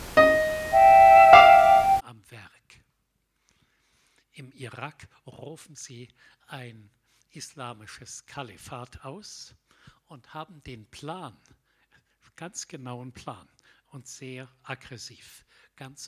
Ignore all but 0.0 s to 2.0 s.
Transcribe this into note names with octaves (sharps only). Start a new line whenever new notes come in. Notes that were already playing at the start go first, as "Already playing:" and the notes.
D#5
E5 G5
F5 D6